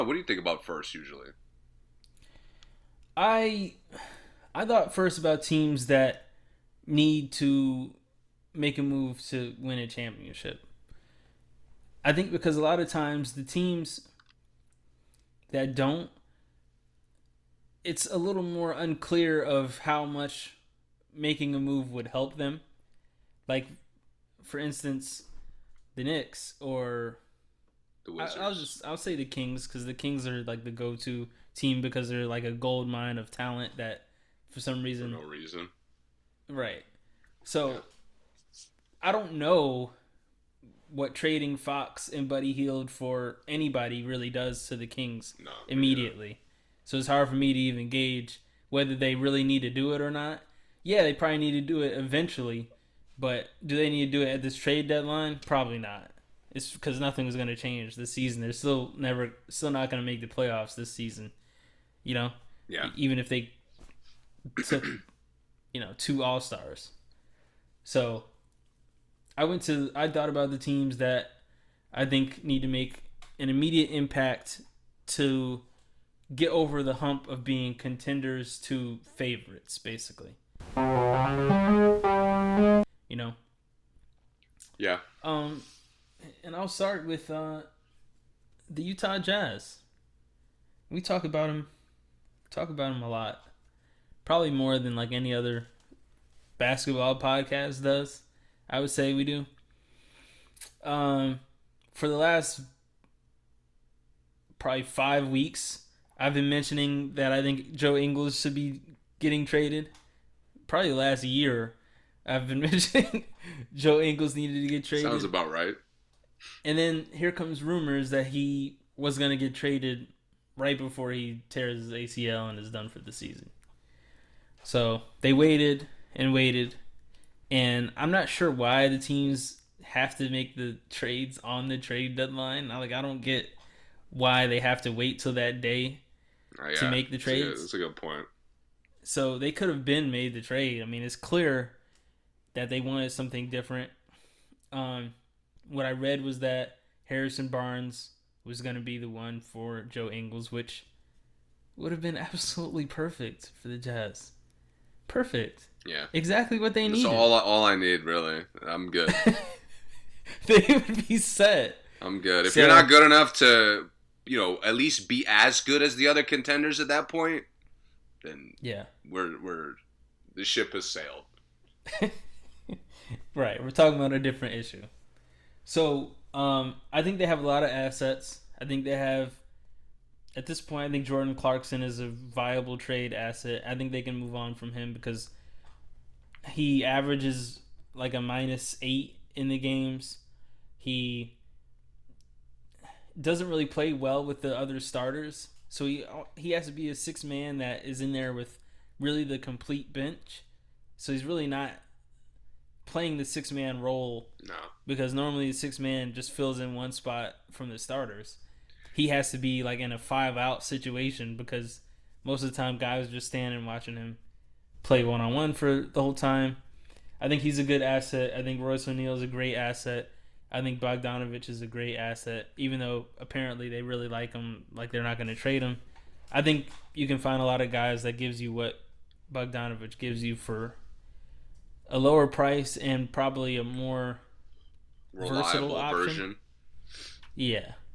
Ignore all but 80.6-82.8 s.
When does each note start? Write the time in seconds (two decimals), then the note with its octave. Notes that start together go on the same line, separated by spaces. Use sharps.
80.77 C3
80.95 B2
81.13 C3
81.24 C#3
81.38 C#3
81.49 G3
81.68 G#3
82.04 G3
82.57 G#3